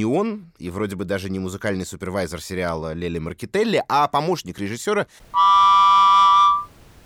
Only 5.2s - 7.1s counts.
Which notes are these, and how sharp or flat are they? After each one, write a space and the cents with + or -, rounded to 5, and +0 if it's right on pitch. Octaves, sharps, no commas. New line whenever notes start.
B5 -5 D6 +0